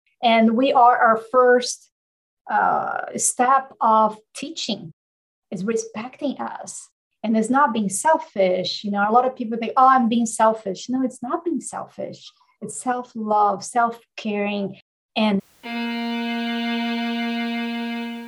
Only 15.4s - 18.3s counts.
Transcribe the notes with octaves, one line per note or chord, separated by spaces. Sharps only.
A#3 F#6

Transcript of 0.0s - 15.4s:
And we are our first uh, step of teaching is respecting us. And it's not being selfish. You know, a lot of people think, oh, I'm being selfish. No, it's not being selfish. It's self love, self caring, and